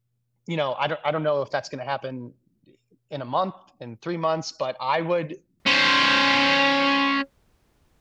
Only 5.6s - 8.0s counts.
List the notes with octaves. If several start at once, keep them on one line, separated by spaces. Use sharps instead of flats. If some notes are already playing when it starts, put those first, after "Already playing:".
C#4 C5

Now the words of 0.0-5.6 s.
you know, I don't, I don't know if that's going to happen in a month, in three months, but I would